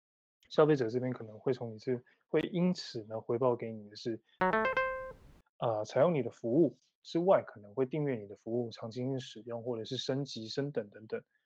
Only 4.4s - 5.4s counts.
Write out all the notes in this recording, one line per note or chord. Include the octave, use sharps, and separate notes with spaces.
F#3
A3
C5
C5